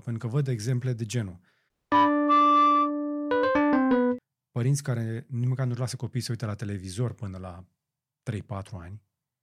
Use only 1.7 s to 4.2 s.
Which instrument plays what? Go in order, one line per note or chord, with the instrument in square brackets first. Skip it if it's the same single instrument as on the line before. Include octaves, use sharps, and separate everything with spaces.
[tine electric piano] D4 D5 [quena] B5
[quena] D6
[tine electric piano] B4
C5
D4 D5
C4 C5
B3 B4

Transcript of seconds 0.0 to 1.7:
Pentru că văd exemple de genul.